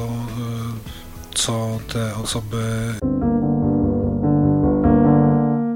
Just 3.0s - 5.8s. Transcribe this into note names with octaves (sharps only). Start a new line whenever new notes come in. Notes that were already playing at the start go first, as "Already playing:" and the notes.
G1 C4
G1 A#3
D3 A#3
G2
G1
G1
D3
G2
G1
G1 A#3
D3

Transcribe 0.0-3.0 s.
e, co te osoby